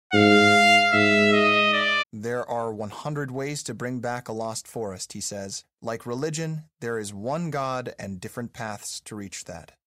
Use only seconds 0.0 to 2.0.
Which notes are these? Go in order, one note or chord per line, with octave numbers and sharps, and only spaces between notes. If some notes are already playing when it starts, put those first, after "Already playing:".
G#2 F5
G#2 E5
D#5
D5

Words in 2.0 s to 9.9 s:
There are 100 ways to bring back a lost forest, he says. Like religion, there is one God and different paths to reach that.